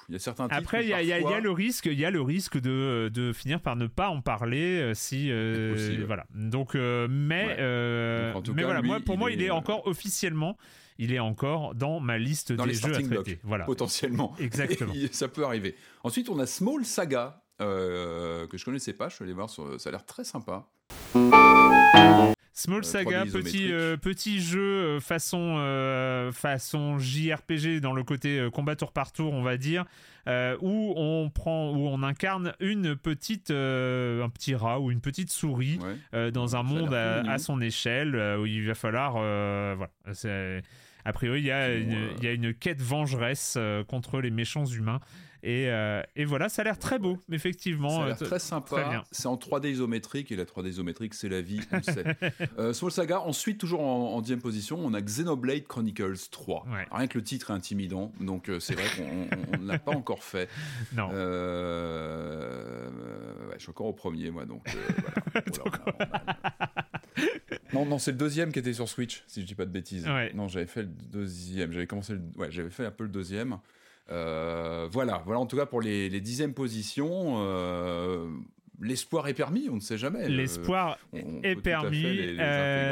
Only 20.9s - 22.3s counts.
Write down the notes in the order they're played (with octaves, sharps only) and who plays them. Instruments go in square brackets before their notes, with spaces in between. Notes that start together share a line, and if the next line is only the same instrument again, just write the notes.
[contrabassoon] B2
[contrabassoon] C2 [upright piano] A4 [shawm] D6
[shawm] D6
G#5
[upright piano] G#2 F#5 G7 [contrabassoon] E3
[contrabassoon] A2